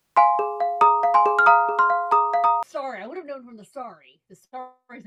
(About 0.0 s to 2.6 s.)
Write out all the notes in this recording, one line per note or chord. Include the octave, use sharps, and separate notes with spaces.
F5 G#5 C6
G#4
F5
G#4 A#5 D#6
F5
G#5 C6
G#4
F6
F5 A#5 D#6
G#4
C6 F6
F5
G#4 A#5 D#6
F5
A#5 D#6